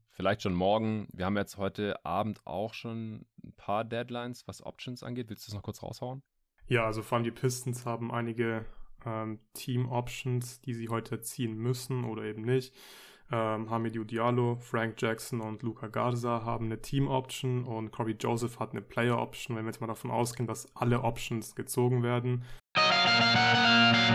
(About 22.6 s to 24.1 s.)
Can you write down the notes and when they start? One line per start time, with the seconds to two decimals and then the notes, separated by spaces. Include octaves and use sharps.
22.77 F#3 D#5
22.92 F5
23.07 A#2 F5
23.21 F5
23.35 A#3 F#5
23.55 F#5
23.64 A#2 F5
23.93 F#3 F5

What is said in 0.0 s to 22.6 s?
Vielleicht schon morgen. Wir haben jetzt heute Abend auch schon ein paar Deadlines, was Options angeht. Willst du das noch kurz raushauen? Ja, also vor allem die Pistons haben einige ähm, Team Options, die sie heute ziehen müssen oder eben nicht. Ähm, Hamidou Diallo, Frank Jackson und Luca Garza haben eine Team Option und Corey Joseph hat eine Player Option. Wenn wir jetzt mal davon ausgehen, dass alle Options gezogen werden,